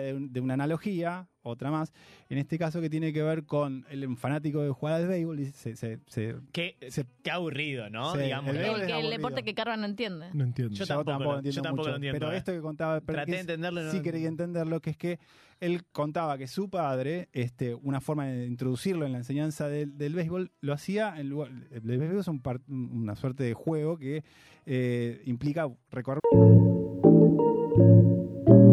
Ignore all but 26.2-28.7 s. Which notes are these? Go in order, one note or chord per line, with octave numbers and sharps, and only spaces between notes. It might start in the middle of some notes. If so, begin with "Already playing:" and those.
A#4
A2 F3 C#4 A4
E3 A3 D4 G4
A4
A#4
A2 F3 C#4
A#2 G3 C#4 E4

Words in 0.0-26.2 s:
de, un- de una analogía, otra más, en este caso que tiene que ver con el fanático de jugar al béisbol, y se- se- se, Qué, Se- qué aburrido, ¿no? Digamos. el deporte que Carva no entiende. No entiendo. Yo Yo tampoco tampoco, lo- entiendo yo tampoco mucho, lo entiendo, Pero eh. esto que contaba Traté Perkins, de entenderlo no sí lo quería entenderlo, que es que él contaba que su padre, este, una forma de introducirlo en la enseñanza del, del béisbol, lo hacía en lugar. El béisbol es un par- una suerte de juego que eh, implica recorrer